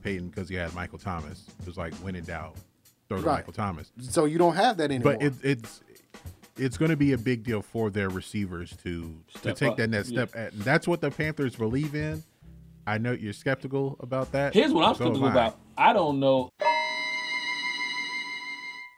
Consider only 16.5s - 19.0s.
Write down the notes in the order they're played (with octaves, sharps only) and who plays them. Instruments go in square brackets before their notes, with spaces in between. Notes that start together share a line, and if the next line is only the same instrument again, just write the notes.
[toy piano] D#5 A#5 [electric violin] B5 C7